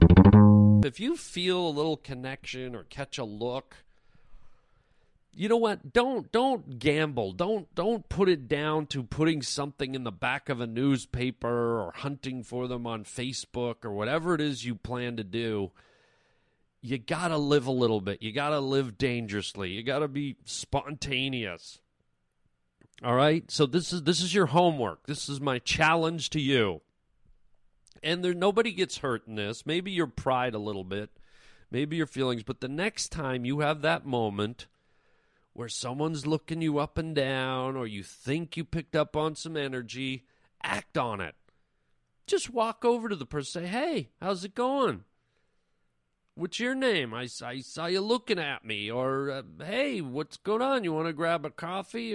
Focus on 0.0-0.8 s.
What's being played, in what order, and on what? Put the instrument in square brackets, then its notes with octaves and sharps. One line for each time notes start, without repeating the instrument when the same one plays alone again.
[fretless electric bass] E2
F2
F#2
G2
G#2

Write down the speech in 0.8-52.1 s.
If you feel a little connection or catch a look, you know what? Don't don't gamble. Don't don't put it down to putting something in the back of a newspaper or hunting for them on Facebook or whatever it is you plan to do. You got to live a little bit. You got to live dangerously. You got to be spontaneous. All right? So this is this is your homework. This is my challenge to you. And there nobody gets hurt in this. Maybe your pride a little bit. Maybe your feelings, but the next time you have that moment where someone's looking you up and down or you think you picked up on some energy, act on it. Just walk over to the person say, hey, how's it going? What's your name? I, I saw you looking at me. Or, uh, hey, what's going on? You want to grab a coffee?